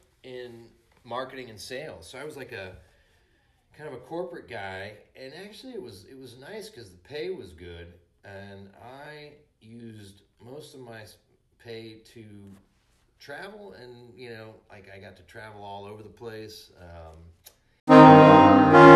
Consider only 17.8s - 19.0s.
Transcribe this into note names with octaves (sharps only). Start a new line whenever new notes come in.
D#3 C4 D#4
G2
G2
G2
D#3
C#4 F4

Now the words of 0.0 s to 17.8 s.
in marketing and sales. So I was like a kind of a corporate guy, and actually it was it was nice because the pay was good, and I used most of my pay to travel, and you know, like I got to travel all over the place. Um,